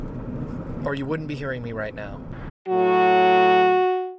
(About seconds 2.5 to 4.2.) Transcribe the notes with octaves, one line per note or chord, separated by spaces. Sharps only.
A2 F#3 F#4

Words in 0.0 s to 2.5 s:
or you wouldn't be hearing me right now.